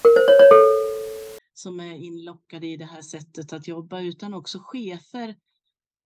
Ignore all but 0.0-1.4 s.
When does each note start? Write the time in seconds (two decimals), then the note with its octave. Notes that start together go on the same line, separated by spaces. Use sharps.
0.05 A#4
0.16 C5
0.28 C#5
0.39 C#5
0.51 A4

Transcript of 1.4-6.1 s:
som är inlockade i det här sättet att jobba utan också chefer.